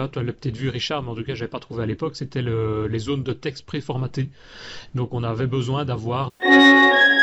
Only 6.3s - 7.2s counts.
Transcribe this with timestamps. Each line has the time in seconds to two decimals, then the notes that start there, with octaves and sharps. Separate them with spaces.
6.42 C#4 F#4 A#6
6.92 G#6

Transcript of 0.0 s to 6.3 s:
as, toi, l'as peut-être vu, Richard, mais en tout cas, j'avais pas trouvé à l'époque, c'était le, les zones de texte préformatées. Donc, on avait besoin d'avoir